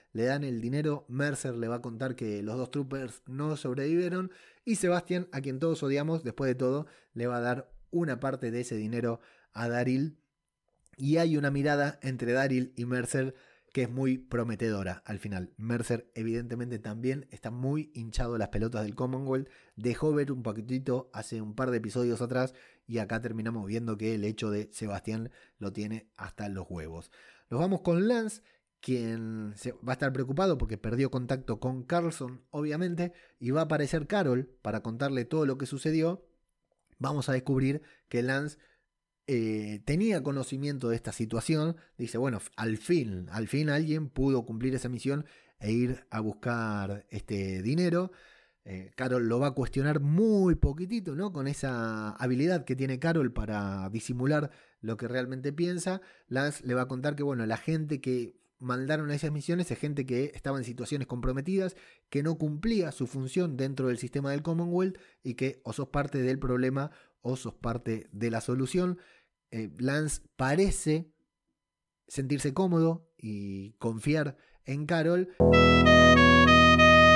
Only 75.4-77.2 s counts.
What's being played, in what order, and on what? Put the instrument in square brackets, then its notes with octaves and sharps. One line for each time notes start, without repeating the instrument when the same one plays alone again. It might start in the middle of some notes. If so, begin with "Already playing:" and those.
Already playing: [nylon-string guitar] E2 B2 G#3
[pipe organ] E5
D#5
C#5
D#5
D#5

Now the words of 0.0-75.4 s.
le dan el dinero. Mercer le va a contar que los dos troopers no sobrevivieron. Y Sebastián, a quien todos odiamos, después de todo, le va a dar una parte de ese dinero a Daryl. Y hay una mirada entre Daryl y Mercer que es muy prometedora al final. Mercer evidentemente también está muy hinchado las pelotas del Commonwealth. Dejó ver un poquitito hace un par de episodios atrás y acá terminamos viendo que el hecho de Sebastián lo tiene hasta los huevos. Nos vamos con Lance, quien va a estar preocupado porque perdió contacto con Carlson, obviamente, y va a aparecer Carol para contarle todo lo que sucedió. Vamos a descubrir que Lance eh, tenía conocimiento de esta situación, dice, bueno, al fin, al fin alguien pudo cumplir esa misión e ir a buscar este dinero. Eh, Carol lo va a cuestionar muy poquitito, ¿no? Con esa habilidad que tiene Carol para disimular lo que realmente piensa. Lance le va a contar que, bueno, la gente que mandaron a esas misiones es gente que estaba en situaciones comprometidas, que no cumplía su función dentro del sistema del Commonwealth y que o sos parte del problema o sos parte de la solución. Eh, Lance parece sentirse cómodo y confiar en Carol.